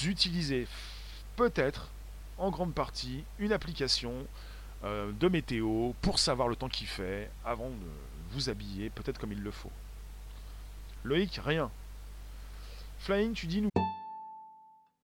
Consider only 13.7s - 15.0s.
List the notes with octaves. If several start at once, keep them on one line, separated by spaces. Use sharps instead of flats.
A5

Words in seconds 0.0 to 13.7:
utilisez peut-être, en grande partie, une application euh, de météo pour savoir le temps qu'il fait avant de vous habiller, peut-être comme il le faut. Loïc, rien. Flying, tu dis nous